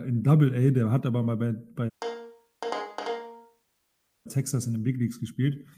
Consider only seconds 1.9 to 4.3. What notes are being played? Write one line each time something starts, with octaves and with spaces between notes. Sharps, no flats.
A#3
A#3
G#3
G#3
A#3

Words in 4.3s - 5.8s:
Texas in den Big Leagues gespielt,